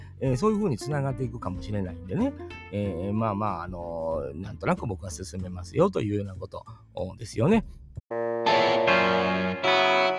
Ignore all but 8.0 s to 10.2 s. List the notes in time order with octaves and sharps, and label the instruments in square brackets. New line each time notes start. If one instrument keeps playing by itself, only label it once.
[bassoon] A#2
[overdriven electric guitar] B3 G#4 [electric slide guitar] C#5 E5 A5
[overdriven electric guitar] F#2 [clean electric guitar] C#4 F4 C5
[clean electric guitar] C#3 B3 [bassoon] F#3 [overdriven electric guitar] E4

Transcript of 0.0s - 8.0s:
えー、そういう風につながっていくかもしれないんでね、えー、まあまあ、あのー、なんとなく僕は進めますよというようなことですよね。